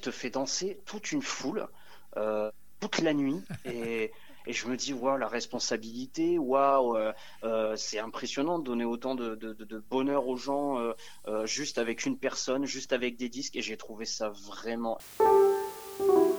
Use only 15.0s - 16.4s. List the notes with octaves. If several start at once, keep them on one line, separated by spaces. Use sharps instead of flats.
A4
G4
G4
F#4
E4